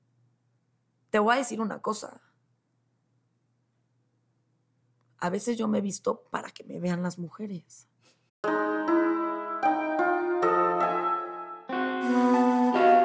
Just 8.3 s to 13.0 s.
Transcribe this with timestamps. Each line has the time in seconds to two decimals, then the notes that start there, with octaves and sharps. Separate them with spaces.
8.44 G#3 D#4
8.88 E4
9.63 D#4 G5
9.99 F4
10.42 F3 A4 D#5
10.80 E5 G#5
11.69 C4 F#4
12.03 B3
12.34 A5
12.74 F#4 G4 D#5 F5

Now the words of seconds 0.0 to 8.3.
te voy a decir una cosa. A veces yo me he visto para que me vean las mujeres.